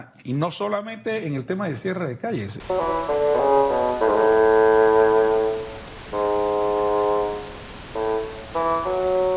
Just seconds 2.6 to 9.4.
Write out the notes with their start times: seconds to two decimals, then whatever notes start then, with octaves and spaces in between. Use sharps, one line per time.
2.70 F#3
2.79 E3
3.09 D3
3.34 B2
3.40 C#3
3.70 B2
4.00 A2
4.08 G#2
4.15 A2
6.13 G#2
7.95 A2
8.55 E3
8.86 F#3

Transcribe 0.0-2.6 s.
Y no solamente en el tema de cierre de calles.